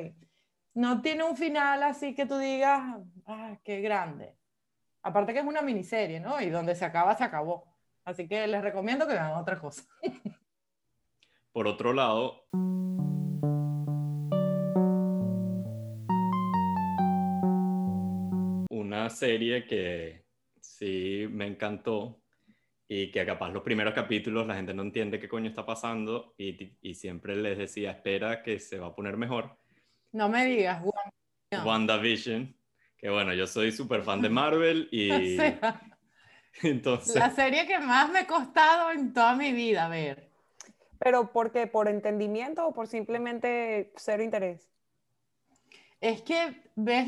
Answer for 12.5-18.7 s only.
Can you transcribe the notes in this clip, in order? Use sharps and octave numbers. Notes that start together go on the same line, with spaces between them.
F#3
D3
D3
D3
F#3 D5
F#3
A2
A2
F#3 A#5
C6
F#2 A#5
A5
F#3 G5
F#3
G2
F#3